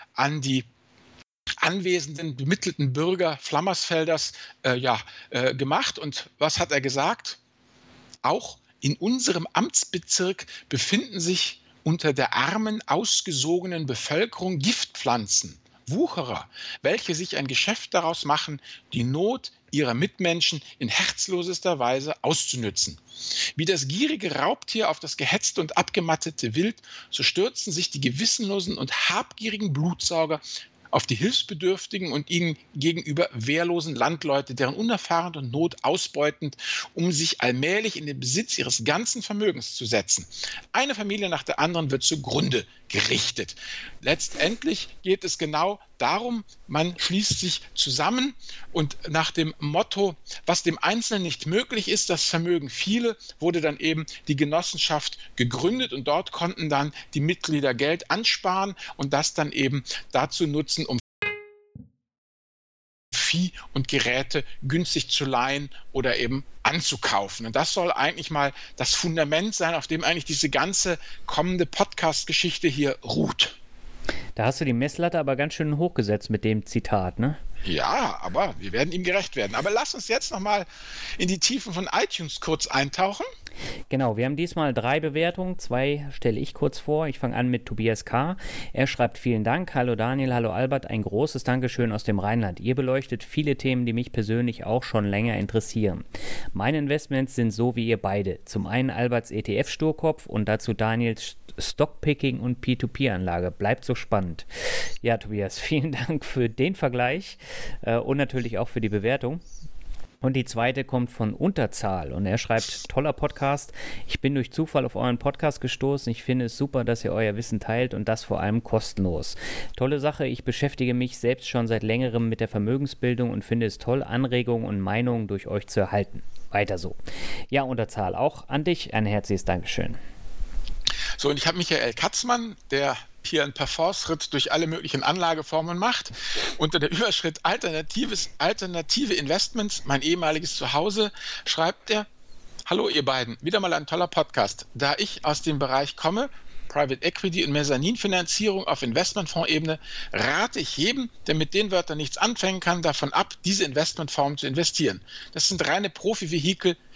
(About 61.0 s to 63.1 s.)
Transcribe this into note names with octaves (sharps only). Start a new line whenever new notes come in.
G#4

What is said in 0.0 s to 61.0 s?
an die anwesenden bemittelten Bürger Flammersfelders äh, ja, äh, gemacht. Und was hat er gesagt? Auch in unserem Amtsbezirk befinden sich unter der armen, ausgesogenen Bevölkerung Giftpflanzen, Wucherer, welche sich ein Geschäft daraus machen, die Not ihrer Mitmenschen in herzlosester Weise auszunützen. Wie das gierige Raubtier auf das gehetzte und abgemattete Wild, so stürzen sich die gewissenlosen und habgierigen Blutsauger auf die Hilfsbedürftigen und ihnen gegenüber wehrlosen Landleute, deren Unerfahren und Not ausbeutend, um sich allmählich in den Besitz ihres ganzen Vermögens zu setzen. Eine Familie nach der anderen wird zugrunde gerichtet. Letztendlich geht es genau darum, man schließt sich zusammen und nach dem Motto, was dem Einzelnen nicht möglich ist, das Vermögen viele, wurde dann eben die Genossenschaft gegründet und dort konnten dann die Mitglieder Geld ansparen und das dann eben dazu nutzen, um